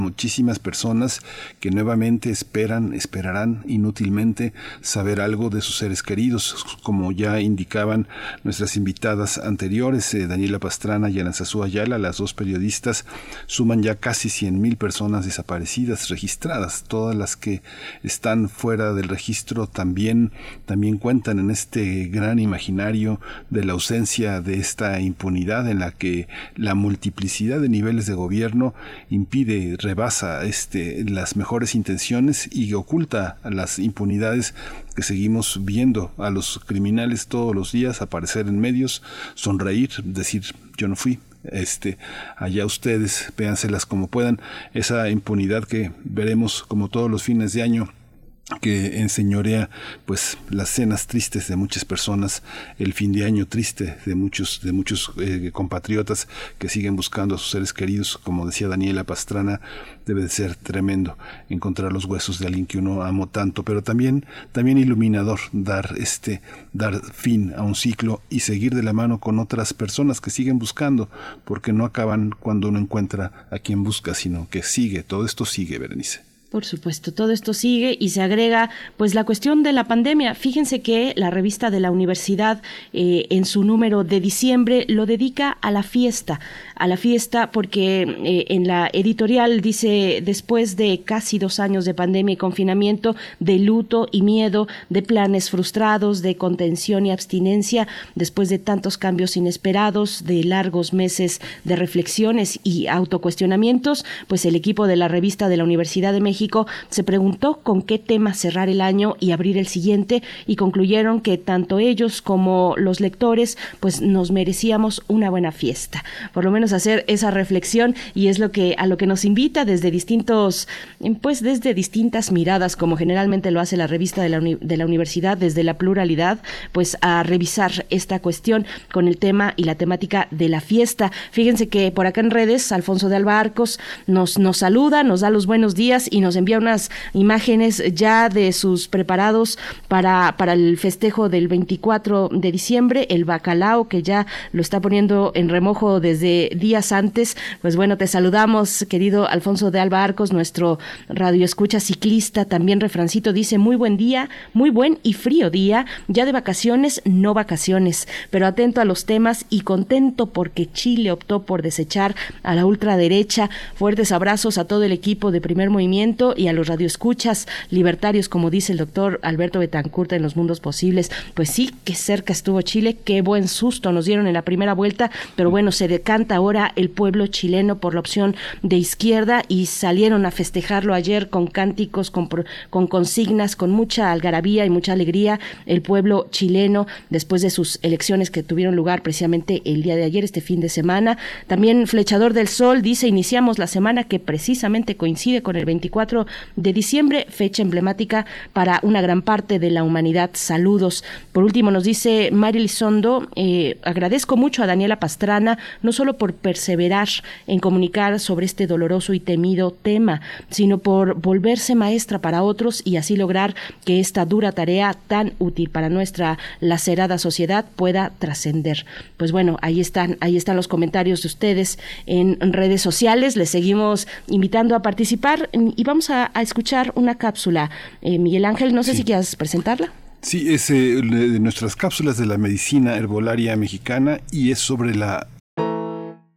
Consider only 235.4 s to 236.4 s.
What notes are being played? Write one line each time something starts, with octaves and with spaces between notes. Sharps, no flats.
E3 A3 A#5